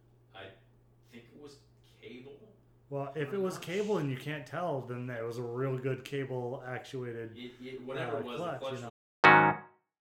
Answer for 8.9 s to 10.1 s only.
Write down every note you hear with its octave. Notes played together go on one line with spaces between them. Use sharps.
G#2 D#3 F#3 C#4 F#4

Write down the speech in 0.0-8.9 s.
I think it was cable. well if it I'm was not cable and you can't tell then it was a real good cable actuated It, it, whatever Uh, it was, clutch, the clutch you know.